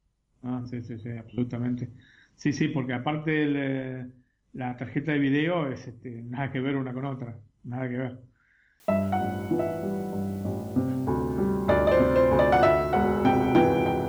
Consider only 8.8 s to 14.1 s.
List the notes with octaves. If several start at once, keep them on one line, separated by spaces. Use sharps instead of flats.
G2 E5
F#5
A1
E3
E5
G3
G2
A1
C3
D2
G3
D2 D5
D5
C5
C3
C5
D2
D5
F#5
D2 E5
E1 F#5
C3 G5
E3 G5
G5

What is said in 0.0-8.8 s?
Ah, sí, sí, sí, absolutamente. Sí, sí, porque aparte el, eh, la tarjeta de video es este, nada que ver una con otra, nada que ver.